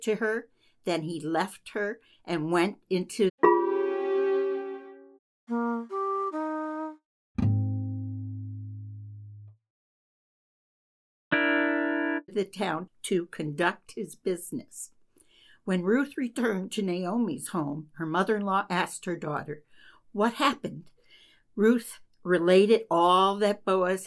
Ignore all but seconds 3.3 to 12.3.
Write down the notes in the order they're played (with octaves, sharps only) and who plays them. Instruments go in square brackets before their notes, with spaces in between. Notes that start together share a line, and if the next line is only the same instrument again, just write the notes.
[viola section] C#4 G4 [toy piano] F4 G#4 B5
[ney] A#3
G4
D#4
[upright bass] G#2 C4
[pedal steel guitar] D4 E4 A#4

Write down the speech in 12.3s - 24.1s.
the town to conduct his business. When Ruth returned to Naomi's home, her mother in law asked her daughter, What happened? Ruth related all that Boaz